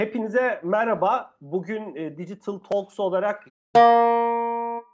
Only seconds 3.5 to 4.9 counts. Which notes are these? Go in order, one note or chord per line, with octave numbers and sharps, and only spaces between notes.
A#3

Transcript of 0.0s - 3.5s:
Hepinize merhaba. Bugün e, Digital Talks olarak